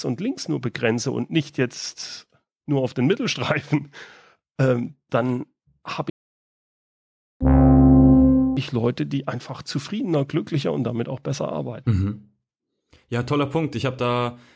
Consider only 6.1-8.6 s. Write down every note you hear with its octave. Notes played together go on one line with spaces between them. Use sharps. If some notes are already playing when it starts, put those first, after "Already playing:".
C#2 C4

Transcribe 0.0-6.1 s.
und links nur begrenze und nicht jetzt nur auf den Mittelstreifen, ähm, dann habe